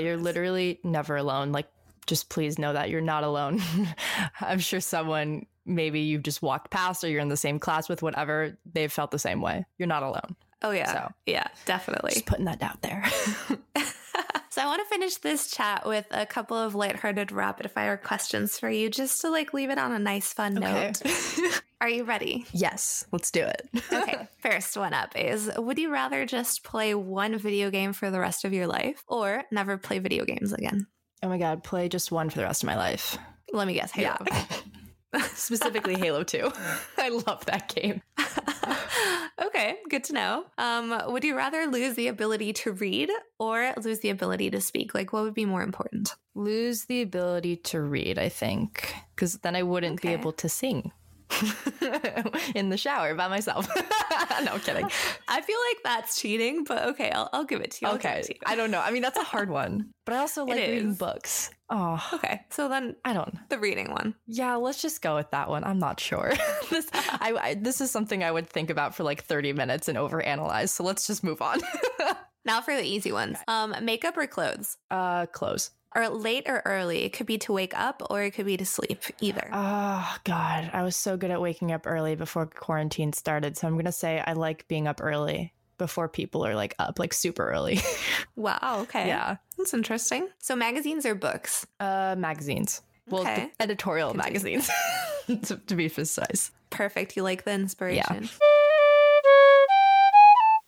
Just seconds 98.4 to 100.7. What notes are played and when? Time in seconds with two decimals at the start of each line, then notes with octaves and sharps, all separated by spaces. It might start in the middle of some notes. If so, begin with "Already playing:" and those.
Already playing: D5
98.70 D#5
98.78 D5
99.23 C#5
99.68 G5
100.12 G#5
100.35 B5
100.40 A5